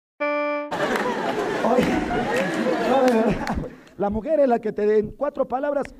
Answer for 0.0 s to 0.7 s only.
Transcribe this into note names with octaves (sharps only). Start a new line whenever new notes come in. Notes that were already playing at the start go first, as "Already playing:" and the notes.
D4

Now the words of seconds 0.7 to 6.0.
La mujer es la que te den cuatro palabras